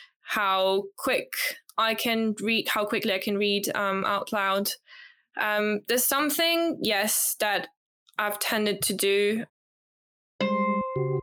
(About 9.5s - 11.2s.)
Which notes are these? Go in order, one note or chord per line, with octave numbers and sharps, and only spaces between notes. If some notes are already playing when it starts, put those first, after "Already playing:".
G3 G#3 C5
C#3 F#4 G4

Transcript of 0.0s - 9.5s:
how quick I can read, how quickly I can read um, out loud. Um, there's something, yes, that I've tended to do.